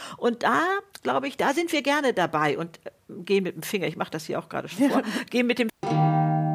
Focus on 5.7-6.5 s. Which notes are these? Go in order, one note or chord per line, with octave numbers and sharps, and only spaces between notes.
D#3 G3 A#3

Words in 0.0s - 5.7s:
Und da, glaube ich, da sind wir gerne dabei und äh, gehen mit dem Finger, ich mache das hier auch gerade schon vor, gehen mit dem